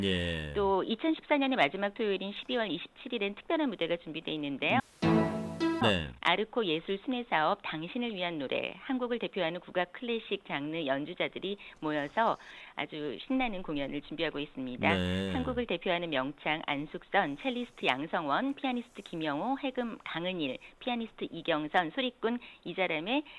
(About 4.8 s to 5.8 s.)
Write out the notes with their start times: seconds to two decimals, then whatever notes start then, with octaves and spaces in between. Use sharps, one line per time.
5.02 F#2 E3 A3 E4
5.60 E4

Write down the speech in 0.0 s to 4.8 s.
예. 또 2014년의 마지막 토요일인 12월 27일엔 특별한 무대가 준비되어 있는데요.